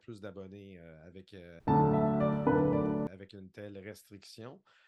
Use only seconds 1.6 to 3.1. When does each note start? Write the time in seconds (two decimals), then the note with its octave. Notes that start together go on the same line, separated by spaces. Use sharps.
1.67 D2 D3 F#3 A3 D4 A5
1.93 E5
2.20 D5
2.46 D2 D3 F#3 A3 D4 B4
2.73 D5